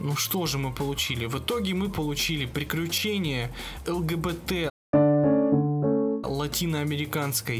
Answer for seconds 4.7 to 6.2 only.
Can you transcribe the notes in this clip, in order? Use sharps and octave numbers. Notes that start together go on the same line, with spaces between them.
D3 D4 D5
A3 C#4
D3
A3 C#4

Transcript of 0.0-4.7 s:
Ну что же мы получили? В итоге мы получили приключение ЛГБТ